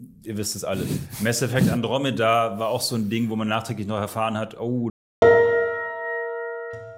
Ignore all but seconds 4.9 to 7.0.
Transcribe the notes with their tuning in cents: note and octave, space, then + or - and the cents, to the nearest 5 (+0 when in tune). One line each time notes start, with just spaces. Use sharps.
A#4 +5 E5 +0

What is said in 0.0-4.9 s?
ihr wisst es alle. Mass Effect Andromeda war auch so ein Ding, wo man nachträglich noch erfahren hat, oh,